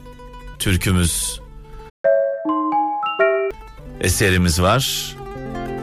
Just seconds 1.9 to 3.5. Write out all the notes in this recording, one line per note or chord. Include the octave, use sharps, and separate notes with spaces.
C#5 E5
D#4 C6
G#5
E6 F7
G4 E5 F6 A#6 D7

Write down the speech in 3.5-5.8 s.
eserimiz var.